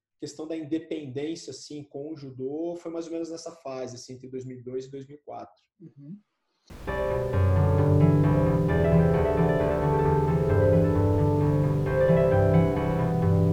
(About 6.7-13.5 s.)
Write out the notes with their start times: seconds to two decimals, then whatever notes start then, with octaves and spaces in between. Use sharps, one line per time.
6.87 C2 D5
7.10 B2
7.33 F#2
7.56 D3
7.78 G2
8.00 E3
8.23 C2
8.46 B2
8.68 E2 D5
8.84 E5
8.91 C3 E3
8.99 G5
9.13 D2 F#5
9.25 E5
9.37 C3 E3 D5
9.49 D5
9.59 D2 B4
9.65 G4
9.71 A4
9.81 D3 F#4
9.93 G4
9.99 A4
10.04 E2 G4
10.27 C3 E3 A4
10.49 G2 C5
10.61 B4
10.72 E3 B4
10.84 A4
10.95 G2
11.18 D3
11.40 C2
11.63 B2
11.86 C2 C5
12.00 D5
12.08 C3 E3
12.16 E5
12.31 G2 G5
12.53 E3 F#5
12.76 C2 F#5
12.99 B2
13.22 G2